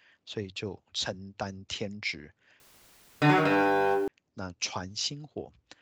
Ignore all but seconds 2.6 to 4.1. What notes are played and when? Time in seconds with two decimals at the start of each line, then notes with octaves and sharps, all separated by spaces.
3.22 D3
3.30 F#3
3.37 D#3
3.45 G2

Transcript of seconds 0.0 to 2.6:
所以就承担天职，